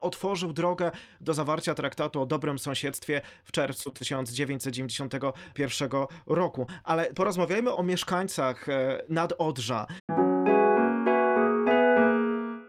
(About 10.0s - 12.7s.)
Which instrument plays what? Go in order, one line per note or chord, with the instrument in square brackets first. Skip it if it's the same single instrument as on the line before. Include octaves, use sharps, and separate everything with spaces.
[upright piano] E3
[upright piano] F#3 [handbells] C#4
[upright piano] G#3 [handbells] F#4 B4 E5 G#5
[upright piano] A#3 [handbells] C#4
[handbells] F#4 B4 E5 G#5
[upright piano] A#3 [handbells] G#4
[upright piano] B3 [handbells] B4 E5 G#5
[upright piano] A#3 [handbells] G#4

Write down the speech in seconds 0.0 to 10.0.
otworzył drogę do zawarcia traktatu o dobrym sąsiedztwie w czerwcu 1991 roku. Ale porozmawiajmy o mieszkańcach e, nad Odrza.